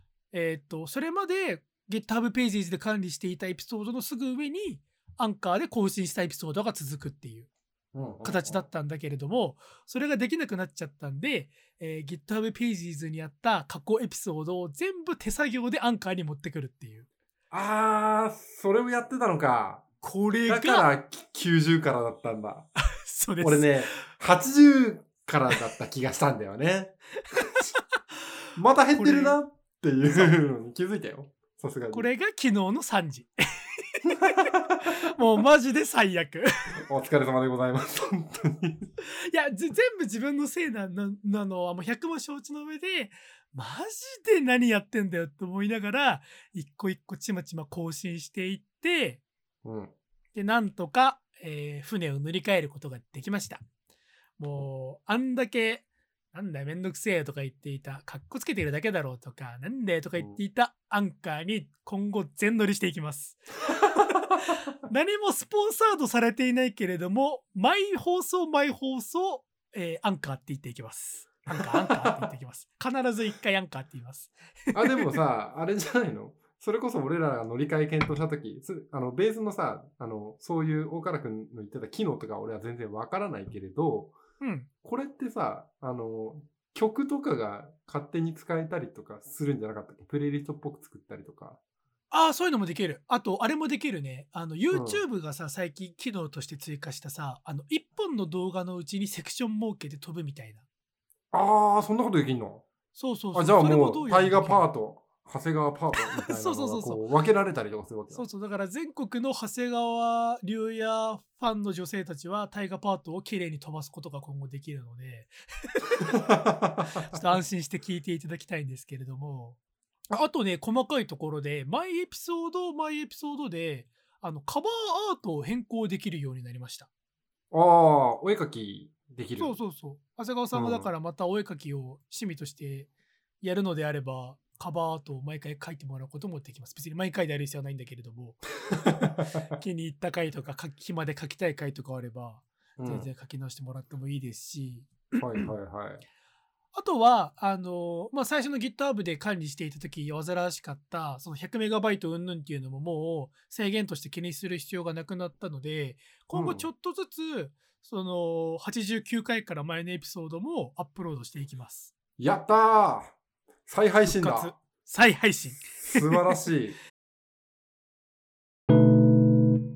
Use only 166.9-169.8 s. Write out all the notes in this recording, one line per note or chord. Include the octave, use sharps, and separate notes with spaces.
B2 D3 A3 D#4 B4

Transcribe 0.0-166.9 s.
えーっと、それまで GitHub ページで管理していたエピソードのすぐ上に、アンカーで更新したエピソードが続くっていう 形だったんだけれども、それができなくなっちゃったんで、えー GitHub Pages にあった過去エピソードを全部手作業でアンカーに持ってくるっていう。あー、それをやってたのか。これが、だから90からだったんだ。そうです。俺ね、80からだった気がしたんだよね。また減ってるなっていうのに気づいたよ。さすがに。これが昨日の3時。もうマジで最悪。お疲れ様でございます。本当に。いや、ぜ全部自分のせいなななのはもう100も承知の上で、マジで何やってんだよって思いながら、一個一個ちまちま更新していって、うん。で、なんとか、えー船を塗り替えることができました。もう、あんだけ、なんだよ、めんどくせえとか言っていた、かっこつけているだけだろうとか、なんでとか言っていたアンカーに今後全乗りしていきます。何もスポンサードされていないけれども、毎放送毎放送、えーアンカーって言っていきます。Anchor、Anchorって言っていきます。必ず一回アンカーって言います。あ、でもさ、あれじゃないの？それこそ俺らが乗り換え検討したとき、すあの、ベースのさ、あの、そういう大原くんの言ってた機能とか俺は全然わからないけれど、うん。これってさ、あの、曲とかが勝手に使えたりとかするんじゃなかったっけ？プレイリストっぽく作ったりとか。ああ、そういうのもできる。あと、あれもできるね。あの、YouTube がさ、最近機能として追加したさ、あの、一本の動画のうちにセクション設けて飛ぶみたいな。あー、そんなことできんの？そうそうそう。あ、じゃあもう、タイガパート、長谷川パートみたいなそう分けられたりとかするわけだそうそう。だから全国の長谷川流やファンの女性たちは、タイガパートを綺麗に飛ばすことが今後できるので、ちょっと安心して聞いていただきたいんですけれども。ああとね、細かいところで、毎エピソード、毎エピソードで、あの、カバーアートを変更できるようになりました。ああ、お絵描きできる。そうそうそう。長谷川さんがうんだからまたお絵描きを趣味としてやるのであれば、カバーアートを毎回描いてもらうこともできます。別に毎回である必要はないんだけれども、気に入った回とか、暇で描きたい回とかあれば、うん全然書き直してもらってもいいですし、はいはいはい。あとは、あの、まあ、最初の GitHub で管理していた時、煩わしかった、その 100MB 云々っていうのももう制限として気にする必要がなくなったので、今後ちょっとずつ、その89回から前のエピソードもアップロードしていきます。やったー再配信だ再配信。素晴らしい。